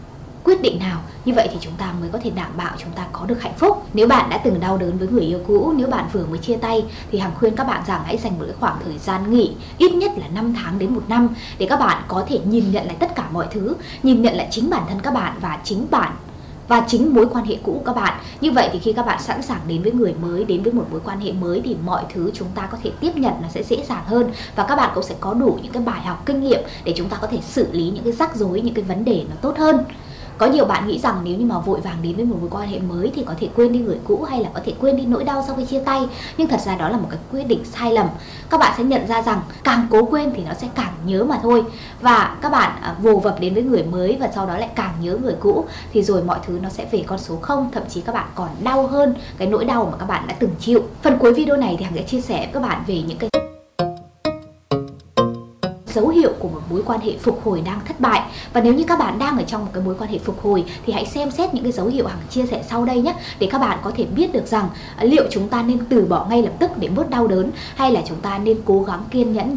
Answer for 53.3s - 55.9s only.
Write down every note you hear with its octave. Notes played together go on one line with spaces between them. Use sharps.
D#4 C#5
F3
D#4
C#3
A#2 C5
F#3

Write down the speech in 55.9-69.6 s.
dấu hiệu của một mối quan hệ phục hồi đang thất bại. Và nếu như các bạn đang ở trong một cái mối quan hệ phục hồi thì hãy xem xét những cái dấu hiệu hằng chia sẻ sau đây nhé để các bạn có thể biết được rằng à, liệu chúng ta nên từ bỏ ngay lập tức để bớt đau đớn, hay là chúng ta nên cố gắng kiên nhẫn